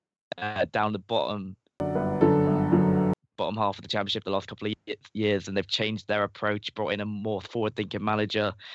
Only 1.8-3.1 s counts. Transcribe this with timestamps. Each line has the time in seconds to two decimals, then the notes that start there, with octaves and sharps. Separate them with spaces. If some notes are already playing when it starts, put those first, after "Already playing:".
Already playing: F#2 D3 F#3 D5 F#5
1.95 G1 B4
2.21 F#2 D3 F#3 A4
2.47 G1
2.72 F#2 D3 F#3